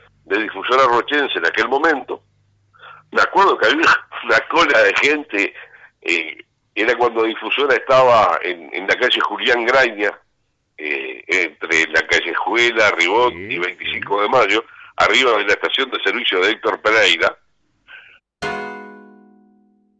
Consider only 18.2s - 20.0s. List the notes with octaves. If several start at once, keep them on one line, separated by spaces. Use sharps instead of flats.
G#3 B3 D#4 F4 F#4 G#4